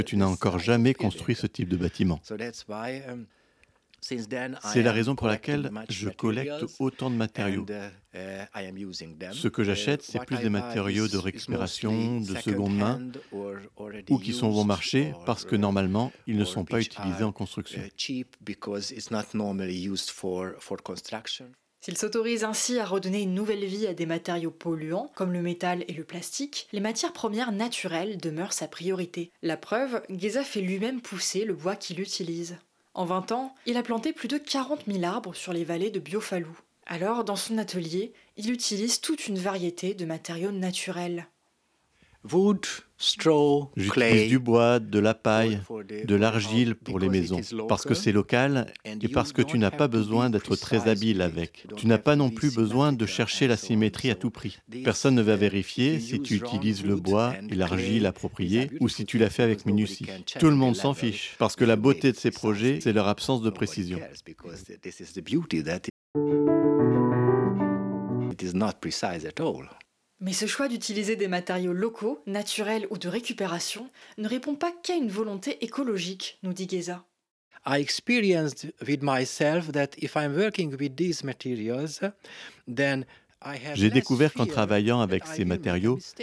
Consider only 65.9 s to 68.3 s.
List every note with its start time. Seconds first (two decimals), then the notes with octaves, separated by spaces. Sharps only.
66.15 D3
66.31 D3
66.47 E4
66.63 D3
66.79 B2
66.95 B3
67.12 B2
67.27 G4
67.44 G3
67.60 D4
67.76 D4
67.92 D4
68.09 B2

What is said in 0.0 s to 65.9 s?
tu n'as encore jamais construit ce type de bâtiment. C'est la raison pour laquelle je collecte autant de matériaux. Uh, uh, Ce que j'achète, c'est plus des matériaux de récupération, de seconde main, ou qui sont bon marché parce que normalement, ils ne sont pas utilisés en construction. Uh, S'il s'autorise ainsi à redonner une nouvelle vie à des matériaux polluants, comme le métal et le plastique, les matières premières naturelles demeurent sa priorité. La preuve, Geza fait lui-même pousser le bois qu'il utilise. En 20 ans, il a planté plus de 40 000 arbres sur les vallées de Biofalou. Alors, dans son atelier, il utilise toute une variété de matériaux naturels. J'utilise du bois, de la paille, de l'argile pour les maisons, parce que c'est local et parce que tu n'as pas besoin d'être très habile avec. Tu n'as pas non plus besoin de chercher la symétrie à tout prix. Personne ne va vérifier si tu utilises le bois et l'argile appropriés ou si tu l'as fait avec minutie. Tout le monde s'en fiche, parce que la beauté de ces projets, c'est leur absence de précision.